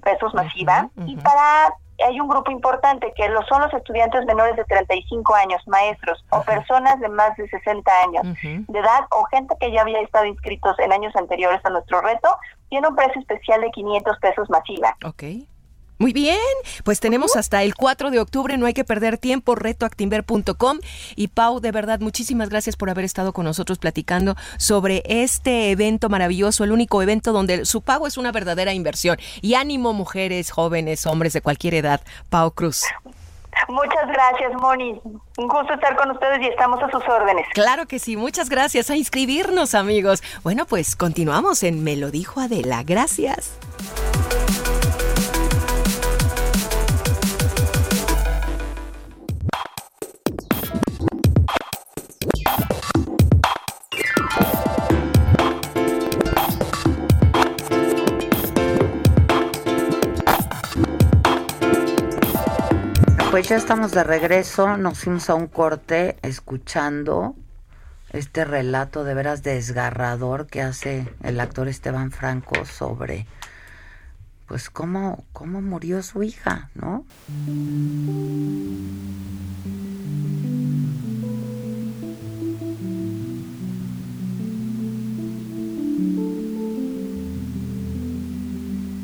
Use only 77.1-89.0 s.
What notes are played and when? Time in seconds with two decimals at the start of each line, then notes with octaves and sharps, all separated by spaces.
77.28 D3
77.48 D4
77.68 D3
77.87 D3
78.08 G4
78.27 D4
78.47 G3
78.66 F#2
78.86 G3
79.06 F#2
79.26 F#2
79.45 F#2
79.65 G3
79.85 G3
80.05 D3
80.24 G3
80.44 B3
80.64 D3
80.84 B2
81.04 A3
81.23 B4
81.43 B4
81.63 A3
81.83 A3
82.02 E4
82.22 A2
82.42 E4
82.61 E4
82.81 F#3
83.01 A2
83.21 B2
83.40 B2
83.60 F#3
83.80 B2
84.00 B2
84.20 F#3
84.40 A3
84.59 B2
84.79 A3
84.98 A3
85.18 E4
85.39 E4
85.58 A3
85.77 D4
85.98 F#3
86.17 A4
86.37 A3
86.56 A4
86.77 C4
86.96 G3
87.16 E2
87.36 B2
87.56 G3
87.75 E2
87.95 B3
88.14 G3
88.34 G3
88.54 G3
88.73 G3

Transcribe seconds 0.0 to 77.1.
pesos masiva y para hay un grupo importante que lo son los estudiantes menores de 35 años, maestros o personas de más de 60 años de edad o gente que ya había estado inscritos en años anteriores a nuestro reto, tiene un precio especial de 500 pesos masiva. Muy bien, pues tenemos hasta el 4 de octubre, no hay que perder tiempo, retoactimber.com. Y Pau, de verdad, muchísimas gracias por haber estado con nosotros platicando sobre este evento maravilloso, el único evento donde su pago es una verdadera inversión. Y ánimo, mujeres, jóvenes, hombres de cualquier edad. Pau Cruz. Muchas gracias, Moni. Un gusto estar con ustedes y estamos a sus órdenes. Claro que sí, muchas gracias. A inscribirnos, amigos. Bueno, pues continuamos en Me lo dijo Adela. Gracias. Pues ya estamos de regreso, nos fuimos a un corte escuchando este relato de veras desgarrador que hace el actor Esteban Franco sobre pues cómo, cómo murió su hija, ¿no?